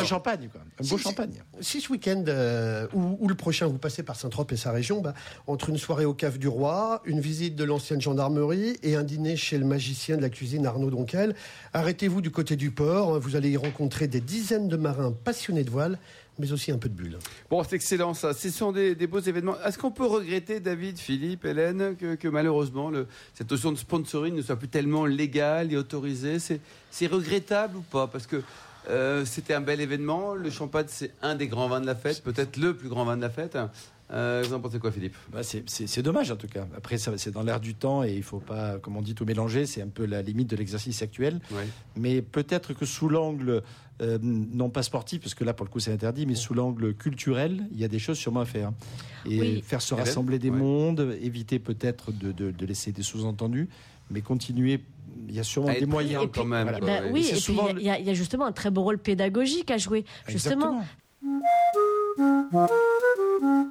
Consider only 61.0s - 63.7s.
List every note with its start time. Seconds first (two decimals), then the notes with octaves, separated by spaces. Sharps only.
61.23 C#4
61.43 F5
61.75 G#4
62.17 C#4
62.51 F3
62.69 A#4
63.01 B4
63.17 G4
63.40 C#4